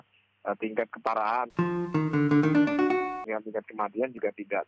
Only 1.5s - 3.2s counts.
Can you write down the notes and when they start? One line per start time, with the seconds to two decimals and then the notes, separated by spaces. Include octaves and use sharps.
1.59 F3
1.94 D#3
2.13 D3
2.31 D3
2.43 D#3
2.55 D4
2.67 D4
2.79 F#4
2.90 F#4